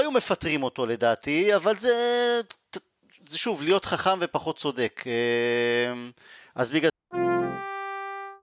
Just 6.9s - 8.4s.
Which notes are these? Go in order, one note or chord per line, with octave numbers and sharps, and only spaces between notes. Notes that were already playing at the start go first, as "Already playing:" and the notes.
C2 C3 F3 A3 F4
G4